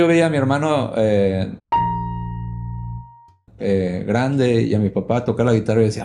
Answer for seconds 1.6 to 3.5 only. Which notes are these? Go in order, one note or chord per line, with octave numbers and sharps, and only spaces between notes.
D#1 A#1 A#5